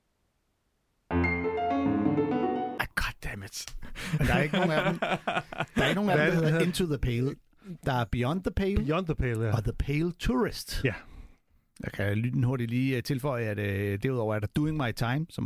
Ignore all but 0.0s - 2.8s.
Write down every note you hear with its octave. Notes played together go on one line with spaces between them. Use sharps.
F2
C7
A4
F5
C#4
G#2
D3
A4
B3
F#4
F#5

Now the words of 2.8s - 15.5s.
Ah, goddammit. Men der er ikke nogen af dem. Der er ikke nogen af dem, er der hedder? Into the Pale. Der er Beyond the Pale Beyond the Pale, ja. og The Pale Tourist. Ja. Jeg kan lynhurtigt lige øh, tilføje, at øh, derudover er der Doing My Time, som